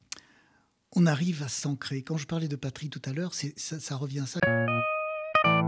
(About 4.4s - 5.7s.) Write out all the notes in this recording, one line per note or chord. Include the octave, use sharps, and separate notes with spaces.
A#2 F3 C#5
D#5
D#5
A2 E3 D5